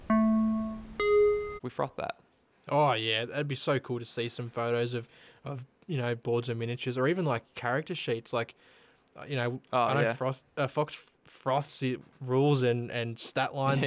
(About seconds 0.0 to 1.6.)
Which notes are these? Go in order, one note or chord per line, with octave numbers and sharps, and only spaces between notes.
A3
G#4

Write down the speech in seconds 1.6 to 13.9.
We froth that. Oh yeah, that'd be so cool to see some photos of, of you know boards and miniatures, or even like character sheets. Like, you know, Oh, I know yeah. Frost, uh, Fox frosts it, rules and and stat lines Yeah.